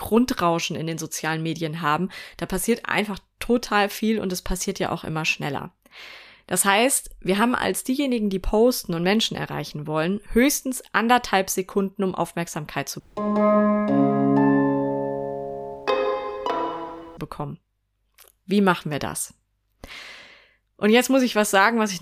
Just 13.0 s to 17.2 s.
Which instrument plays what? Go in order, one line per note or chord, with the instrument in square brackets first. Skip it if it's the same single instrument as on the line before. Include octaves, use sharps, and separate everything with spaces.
[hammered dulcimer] G#3
G#3
C#3
A5
[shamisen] G#4 C5
E3 B5